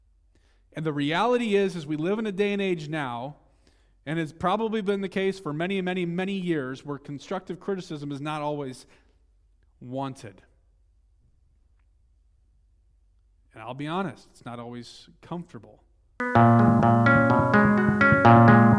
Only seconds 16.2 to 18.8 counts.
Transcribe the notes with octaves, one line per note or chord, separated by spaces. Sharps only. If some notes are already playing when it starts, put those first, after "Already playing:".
Already playing: B3
A#2
G#3
A#2
C#4
B2
G#3
F#4
C#4
A#2
G#3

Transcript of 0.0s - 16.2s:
And the reality is, is we live in a day and age now and it's probably been the case for many, many, many years where constructive criticism is not always wanted. And I'll be honest, it's not always comfortable.